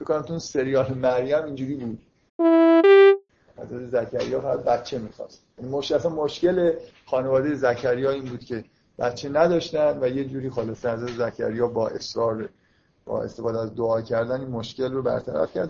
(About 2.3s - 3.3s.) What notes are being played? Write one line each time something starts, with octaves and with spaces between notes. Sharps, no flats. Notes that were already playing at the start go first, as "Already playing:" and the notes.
E4
G4